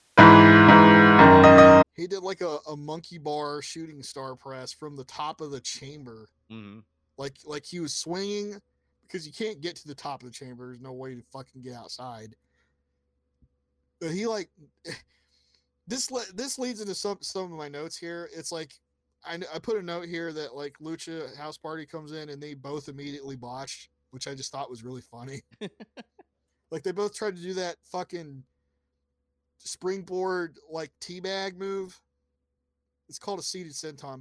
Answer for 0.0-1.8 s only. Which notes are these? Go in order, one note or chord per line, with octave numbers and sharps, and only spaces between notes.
G#2 E3 B4
G#2 E3
F#2 D#3
D#5
D#5